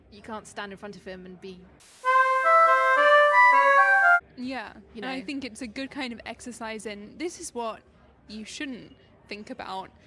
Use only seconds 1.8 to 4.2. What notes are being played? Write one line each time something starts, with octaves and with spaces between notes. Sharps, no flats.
C5
E5
C5
D5
B5
C#5
G5
F5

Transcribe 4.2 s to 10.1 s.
Yeah. You and I think it's a good kind of exercise in this is what you shouldn't think about